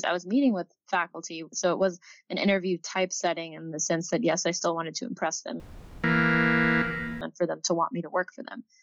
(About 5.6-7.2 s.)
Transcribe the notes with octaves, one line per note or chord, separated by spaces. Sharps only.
E3 A#3